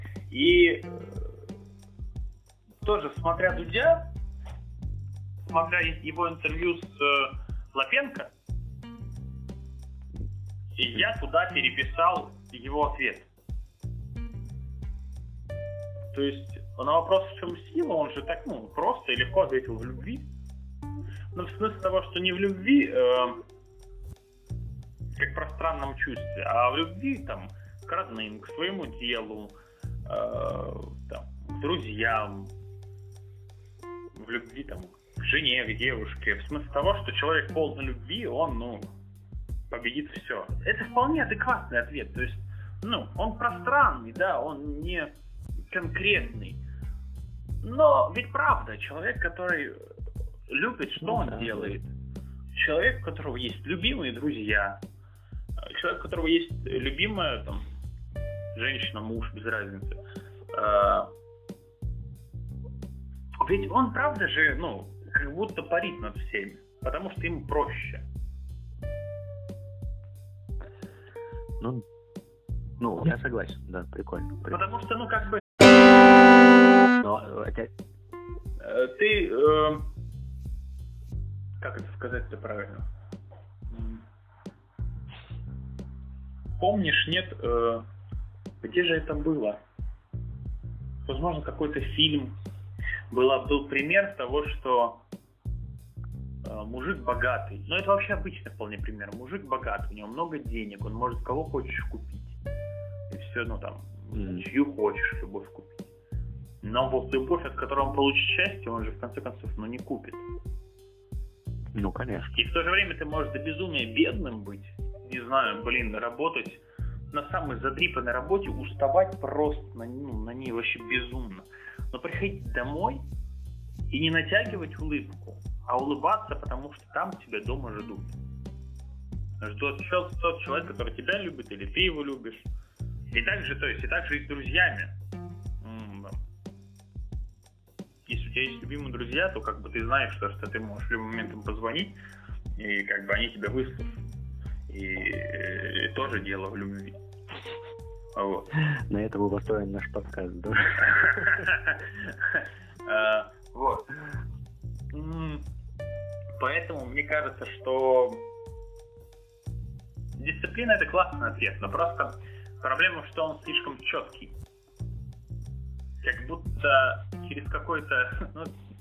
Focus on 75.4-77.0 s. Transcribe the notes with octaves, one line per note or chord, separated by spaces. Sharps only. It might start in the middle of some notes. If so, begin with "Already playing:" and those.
G3 B3 C4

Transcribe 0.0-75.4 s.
И э, тоже смотря Дудя, смотря его интервью с э, Лапенко, и я туда переписал его ответ. То есть на вопрос, в чем сила, он же так, ну, просто и легко ответил в любви. Ну, в смысле того, что не в любви, э, как пространном чувстве, а в любви, там, к родным, к своему делу, э, там, к друзьям, в любви, там, к жене, к девушке. В смысле того, что человек полон любви, он, ну, победит все. Это вполне адекватный ответ. То есть, ну, он пространный, да, он не конкретный. Но ведь правда, человек, который любит, что ну, он да. делает. Человек, у которого есть любимые друзья, человек, у которого есть любимая там, женщина, муж, без разницы. А, ведь он, правда же, ну, как будто парит над всеми, потому что им проще. Ну, ну, я согласен, да, прикольно. прикольно. Потому что, ну, как бы...